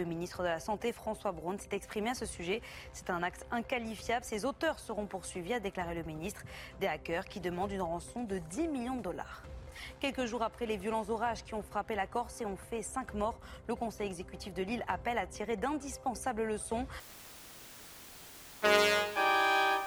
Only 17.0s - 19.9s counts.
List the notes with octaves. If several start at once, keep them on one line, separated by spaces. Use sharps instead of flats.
F#2 G#3
D#4 E4 G4 D5 G5 G#5